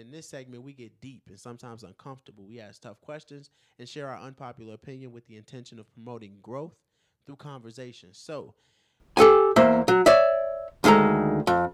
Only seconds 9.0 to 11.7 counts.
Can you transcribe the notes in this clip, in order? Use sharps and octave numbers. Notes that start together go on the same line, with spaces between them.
G4 A4 G5 G#5
E2 A#3 C5 E5
F#3
C#5 D5 E5
D2 D#3 G#3 A4 A#5
F2